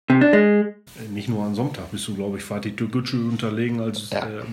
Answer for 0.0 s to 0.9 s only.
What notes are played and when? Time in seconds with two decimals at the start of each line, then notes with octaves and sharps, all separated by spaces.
0.10 C3
0.21 D4
0.33 G#3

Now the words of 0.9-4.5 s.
Nicht nur an so einem Tag bist du, glaube ich, Fatih Togucu unterlegen als äh,